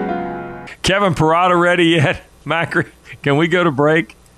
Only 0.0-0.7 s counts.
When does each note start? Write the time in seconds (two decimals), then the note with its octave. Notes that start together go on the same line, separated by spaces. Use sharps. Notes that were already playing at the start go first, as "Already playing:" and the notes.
Already playing: C#2 C#3 F#3 G#3 B3 F#4
0.09 F4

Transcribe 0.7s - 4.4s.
Kevin Parada ready yet? Macri, can we go to break?